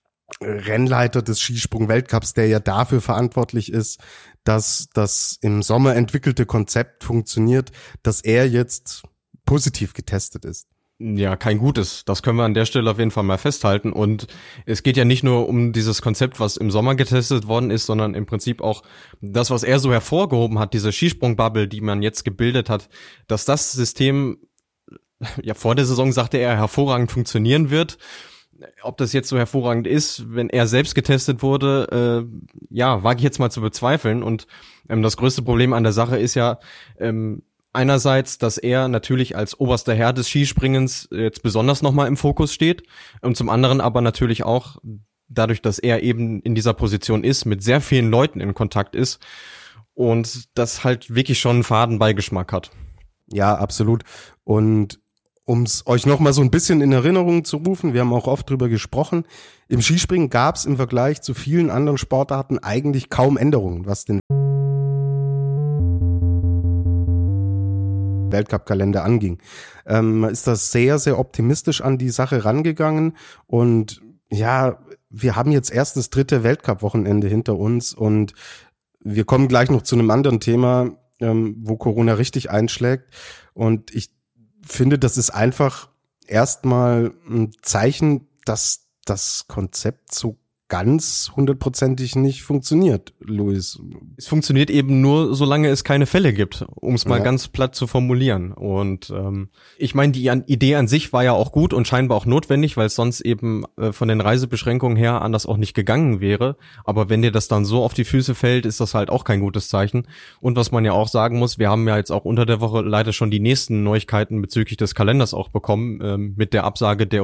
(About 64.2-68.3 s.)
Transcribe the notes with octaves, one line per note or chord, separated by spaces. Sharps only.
C#3
D3
F2
F2
F2
F2
F2
F2
F2
G2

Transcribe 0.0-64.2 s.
Rennleiter des Skisprung-Weltcups, der ja dafür verantwortlich ist, dass das im Sommer entwickelte Konzept funktioniert, dass er jetzt positiv getestet ist? Ja, kein gutes. Das können wir an der Stelle auf jeden Fall mal festhalten. Und es geht ja nicht nur um dieses Konzept, was im Sommer getestet worden ist, sondern im Prinzip auch das, was er so hervorgehoben hat, diese Skisprungbubble, die man jetzt gebildet hat, dass das System, ja, vor der Saison sagte er, hervorragend funktionieren wird. Ob das jetzt so hervorragend ist, wenn er selbst getestet wurde, äh, ja, wage ich jetzt mal zu bezweifeln. Und ähm, das größte Problem an der Sache ist ja, ähm, einerseits, dass er natürlich als oberster Herr des Skispringens jetzt besonders nochmal im Fokus steht und zum anderen aber natürlich auch dadurch, dass er eben in dieser Position ist, mit sehr vielen Leuten in Kontakt ist und das halt wirklich schon einen Fadenbeigeschmack hat. Ja, absolut. Und um es euch noch mal so ein bisschen in Erinnerung zu rufen, wir haben auch oft drüber gesprochen, im Skispringen gab es im Vergleich zu vielen anderen Sportarten eigentlich kaum Änderungen, was den